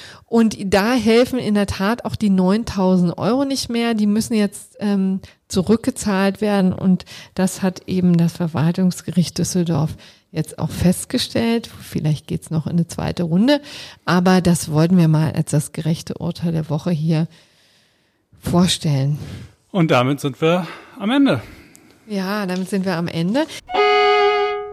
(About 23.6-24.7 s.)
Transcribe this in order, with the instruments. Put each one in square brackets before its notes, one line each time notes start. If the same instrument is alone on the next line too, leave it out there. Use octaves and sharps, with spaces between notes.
[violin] G#4 F#5